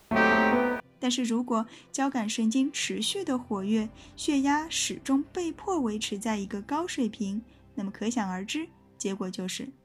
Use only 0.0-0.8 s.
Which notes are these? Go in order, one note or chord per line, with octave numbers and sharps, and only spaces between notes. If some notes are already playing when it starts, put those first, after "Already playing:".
F#3 A3 C4 D#4 G4
A3
B3